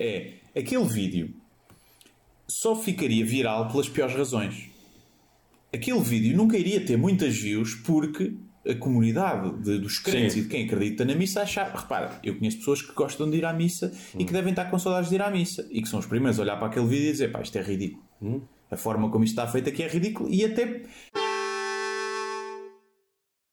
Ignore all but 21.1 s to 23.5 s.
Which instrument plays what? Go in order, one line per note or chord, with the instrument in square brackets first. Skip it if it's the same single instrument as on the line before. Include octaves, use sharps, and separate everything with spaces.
[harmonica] A3 [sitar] G4 A4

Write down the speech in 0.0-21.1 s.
É aquele vídeo só ficaria viral pelas piores razões. Aquele vídeo nunca iria ter muitas views porque a comunidade de- dos crentes Sim. e de quem acredita na missa achava. Repara, eu conheço pessoas que gostam de ir à missa e que devem estar com saudades de ir à missa e que são os primeiros a olhar para aquele vídeo e dizer pá, isto é ridículo. A forma como isto está feito aqui é ridículo e até